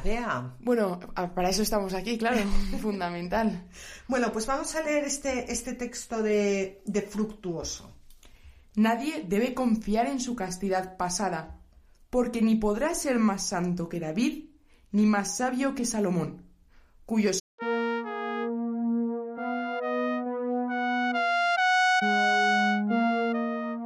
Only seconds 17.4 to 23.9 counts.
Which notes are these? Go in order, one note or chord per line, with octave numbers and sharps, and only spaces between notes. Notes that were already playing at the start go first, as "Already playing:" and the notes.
A#3 A#4
G#4
B3 F5
D#5
B3
F#5
F5
F#5
G#3 F#5
A#3 F5
D#5